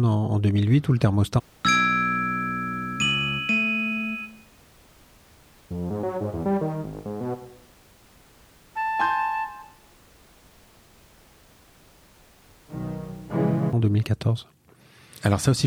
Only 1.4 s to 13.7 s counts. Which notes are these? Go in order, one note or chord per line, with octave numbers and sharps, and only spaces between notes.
B1 E6 G#6 D7
C#2 D#7 F#7
A3 D#7
F2
G#2
F#3
G#2
E2
G3
D#3
G#1
G#2
B2
A5
G#5 C6 G6
B1 D#3
G1 A#2 C#3 E3 F3 G#3